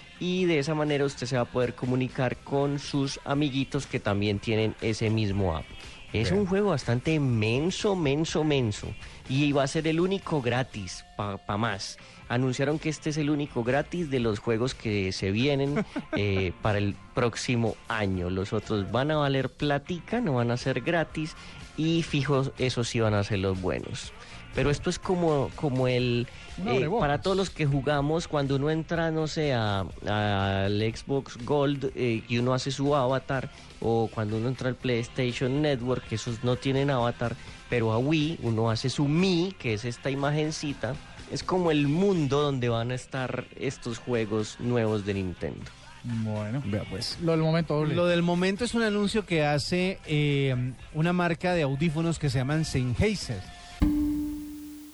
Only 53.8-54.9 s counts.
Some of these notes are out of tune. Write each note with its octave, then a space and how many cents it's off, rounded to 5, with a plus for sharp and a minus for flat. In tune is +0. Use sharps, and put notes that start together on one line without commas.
D4 +20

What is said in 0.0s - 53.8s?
y de esa manera usted se va a poder comunicar con sus amiguitos que también tienen ese mismo app. Es un juego bastante menso, menso, menso. Y va a ser el único gratis, para más. Anunciaron que este es el único gratis de los juegos que se vienen eh, para el próximo año. Los otros van a valer platica, no van a ser gratis. Y fijos, esos sí van a ser los buenos. Pero esto es como, como el... Eh, para todos los que jugamos, cuando uno entra, no sé, a- al Xbox Gold eh, y uno hace su avatar, o cuando uno entra al PlayStation Network, que esos no tienen avatar, pero a Wii uno hace su Mi, que es esta imagencita, es como el mundo donde van a estar estos juegos nuevos de Nintendo. Bueno, Vea pues. lo del momento doble. Lo del momento es un anuncio que hace eh, una marca de audífonos que se llaman Sennheiser.